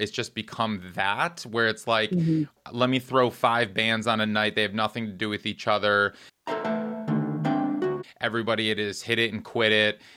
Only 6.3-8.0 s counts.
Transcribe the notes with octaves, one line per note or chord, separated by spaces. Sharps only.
A4 B4 C5 E5 A#5
A3 B4 C5 E5 F#5 A5
D3 D#3 A3
G#3 C4 D4 E5 G5
D2 F#4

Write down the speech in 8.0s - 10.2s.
Everybody it is hit it and quit it.